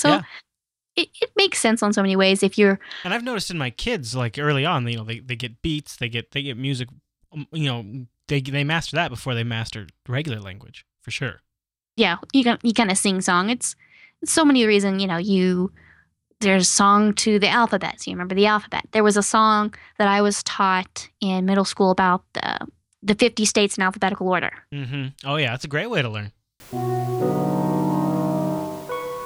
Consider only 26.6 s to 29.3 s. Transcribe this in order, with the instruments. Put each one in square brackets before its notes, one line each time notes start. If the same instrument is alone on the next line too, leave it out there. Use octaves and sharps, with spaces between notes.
[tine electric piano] B2 [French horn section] F4 F#4
[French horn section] G2 D#4 [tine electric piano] D3 F#3 B3
[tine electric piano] B4 C#6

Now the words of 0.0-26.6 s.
So Yeah. it, it makes sense on so many ways if you're and I've noticed in my kids, like early on, you know, they, they get beats, they get they get music, um, you know, they they master that before they master regular language for sure. yeah, you can you kind of sing song. It's, it's so many reasons, you know, you there's a song to the alphabet. So you remember the alphabet. There was a song that I was taught in middle school about the the 50 states in alphabetical order. Mm-hmm. Oh yeah, that's a great way to learn.